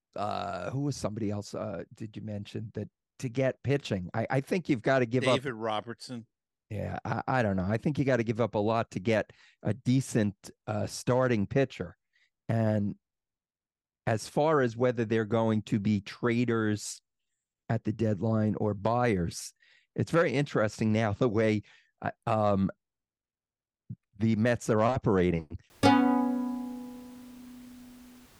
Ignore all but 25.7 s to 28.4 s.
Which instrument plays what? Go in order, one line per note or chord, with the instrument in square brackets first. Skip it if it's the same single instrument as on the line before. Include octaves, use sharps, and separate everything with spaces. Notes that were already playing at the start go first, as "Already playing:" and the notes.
[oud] B3 C#4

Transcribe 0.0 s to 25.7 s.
uh, who was somebody else? Uh, did you mention that to get pitching? I, I think you've got to give David up. David Robertson. Yeah, I, I, don't know. I think you got to give up a lot to get a decent uh, starting pitcher. And as far as whether they're going to be traders at the deadline or buyers, it's very interesting now the way uh, um, the Mets are operating.